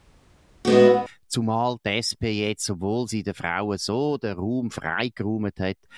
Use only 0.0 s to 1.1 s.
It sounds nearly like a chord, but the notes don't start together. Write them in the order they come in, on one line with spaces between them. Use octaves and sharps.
F#4 B3 G#3 E4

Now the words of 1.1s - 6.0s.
Zumal die SP jetzt, obwohl sie den Frauen so den Raum freigeräumt hat,